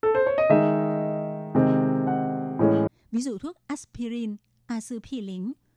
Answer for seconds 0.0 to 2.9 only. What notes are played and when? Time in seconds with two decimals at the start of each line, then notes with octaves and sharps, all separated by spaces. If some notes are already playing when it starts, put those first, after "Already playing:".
0.03 A4
0.15 C5
0.26 C#5
0.38 D#5
0.49 D#3 G#3 D#4 E5
1.55 C3 D#3 G#3 C4
2.07 F#5
2.59 A2 E3 G#3 C#4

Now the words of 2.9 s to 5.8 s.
Ví dụ thuốc aspirin, aspirin